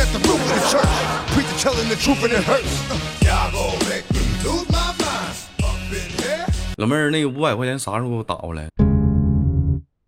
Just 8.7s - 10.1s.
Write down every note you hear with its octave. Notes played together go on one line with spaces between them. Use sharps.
F1 D#2 C#3 G#3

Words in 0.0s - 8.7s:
错，老妹儿，那个五百块钱啥时候给我打过来？